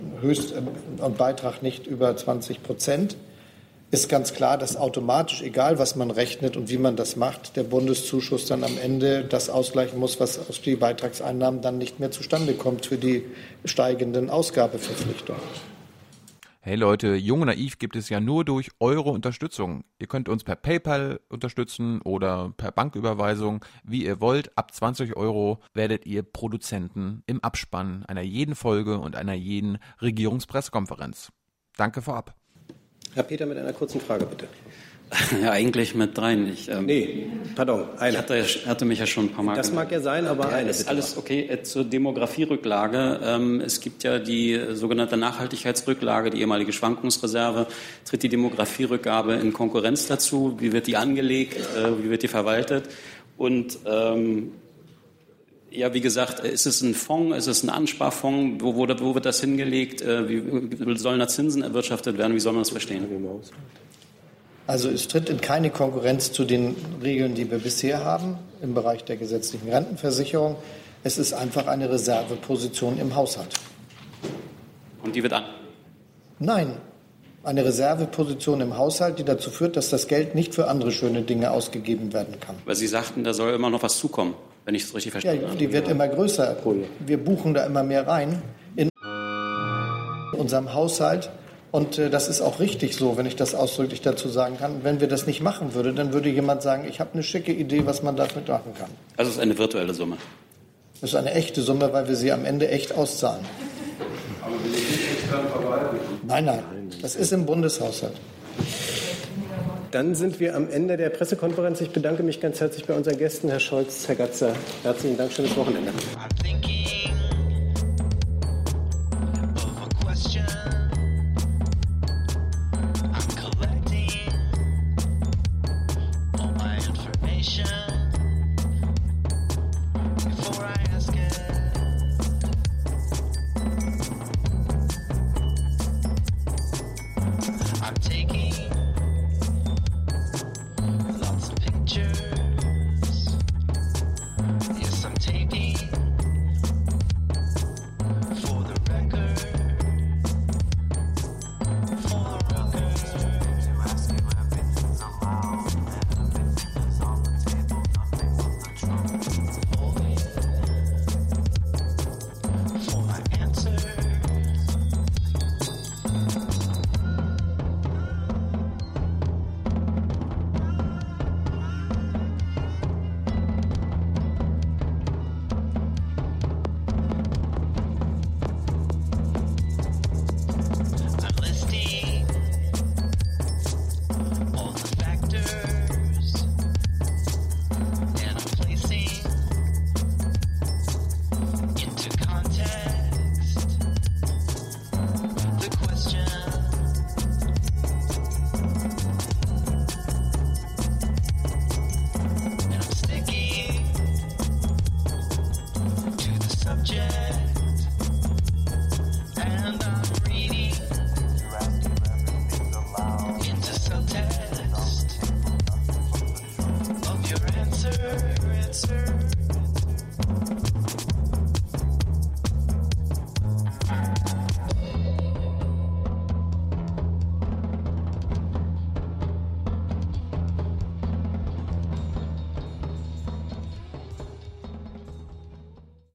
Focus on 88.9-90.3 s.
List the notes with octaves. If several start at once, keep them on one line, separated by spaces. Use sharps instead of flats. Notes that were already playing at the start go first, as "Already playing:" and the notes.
G#2 D6 D#6 F#6
A#2 D3 D#3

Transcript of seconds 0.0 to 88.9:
Höchst, äh, und Beitrag nicht über 20 Prozent, ist ganz klar, dass automatisch, egal was man rechnet und wie man das macht, der Bundeszuschuss dann am Ende das ausgleichen muss, was aus den Beitragseinnahmen dann nicht mehr zustande kommt für die steigenden Ausgabeverpflichtungen. Hey Leute, Jung und Naiv gibt es ja nur durch eure Unterstützung. Ihr könnt uns per PayPal unterstützen oder per Banküberweisung, wie ihr wollt. Ab 20 Euro werdet ihr Produzenten im Abspann einer jeden Folge und einer jeden Regierungspressekonferenz. Danke vorab. Herr Peter mit einer kurzen Frage, bitte. Ja, eigentlich mit dreien. Ich, ähm, nee, pardon, eine. Ich hatte, hatte, mich ja schon ein paar Mal. Das mag ja sein, aber ja, eine. Ist alles okay. Äh, zur Demografierücklage. Ähm, es gibt ja die sogenannte Nachhaltigkeitsrücklage, die ehemalige Schwankungsreserve. Tritt die Demografierückgabe in Konkurrenz dazu? Wie wird die angelegt? Äh, wie wird die verwaltet? Und ähm, ja, wie gesagt, ist es ein Fonds, ist es ein Ansparfonds? Wo, wo, wo wird das hingelegt? Äh, wie sollen da Zinsen erwirtschaftet werden? Wie soll man das verstehen? Also es tritt in keine Konkurrenz zu den Regeln, die wir bisher haben im Bereich der gesetzlichen Rentenversicherung. Es ist einfach eine Reserveposition im Haushalt. Und die wird an? Nein, eine Reserveposition im Haushalt, die dazu führt, dass das Geld nicht für andere schöne Dinge ausgegeben werden kann. Weil Sie sagten, da soll immer noch was zukommen, wenn ich es richtig verstanden ja, habe. Die wird immer größer. Wir buchen da immer mehr rein in